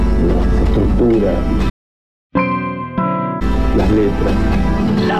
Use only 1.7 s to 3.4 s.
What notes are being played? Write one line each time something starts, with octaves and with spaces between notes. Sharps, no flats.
E2 B2 F#3 B3 C#4 C5 C6 D7
B2 D3 F#3 C#4 E4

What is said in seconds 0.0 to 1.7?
las estructuras,